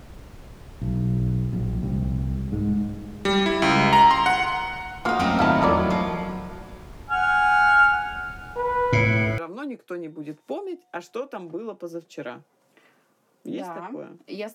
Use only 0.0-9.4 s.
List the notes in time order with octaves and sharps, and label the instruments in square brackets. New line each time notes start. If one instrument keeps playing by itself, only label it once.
[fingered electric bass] B1
A#1
C2
G#2
[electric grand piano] G3
E4
C#2
A#5
C6
F#5
[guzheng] A#3 D#4 [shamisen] F4 F#4
[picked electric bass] F#2 [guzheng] A3 C4 A#4
[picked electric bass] G#1 D#3 [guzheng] F#3 B3 [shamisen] F4 E5 A5
[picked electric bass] E2 F3 [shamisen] E4 A#4 D5
[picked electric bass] F#3
[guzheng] F3
[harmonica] F#5 G#5 F6
[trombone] B4
[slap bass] A2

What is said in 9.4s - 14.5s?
равно никто не будет помнить, а что там было позавчера. Есть да, такое? Я с